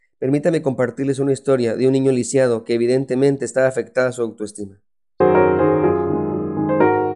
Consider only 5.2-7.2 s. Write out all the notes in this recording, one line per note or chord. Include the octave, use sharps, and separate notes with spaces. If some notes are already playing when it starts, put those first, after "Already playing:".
Already playing: F#2 D#3 F#3 F#4 G#4 A#4 C5
F#2 A#4 C#5
D#3 F#3 G#4 C5
F#2 F4 G#4
D#3 G#3
F#2
D#3 G#3
C5
G#2 F#4 A#4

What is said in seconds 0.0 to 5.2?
Permítame compartirles una historia de un niño lisiado que evidentemente estaba afectada su autoestima.